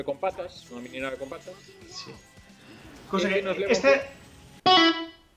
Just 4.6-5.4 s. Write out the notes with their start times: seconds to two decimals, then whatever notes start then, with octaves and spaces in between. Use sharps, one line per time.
4.66 F#4
4.77 E4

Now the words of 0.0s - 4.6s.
con patas, unha mini nave con patas. Sí. Eh, Cosa que, nos este,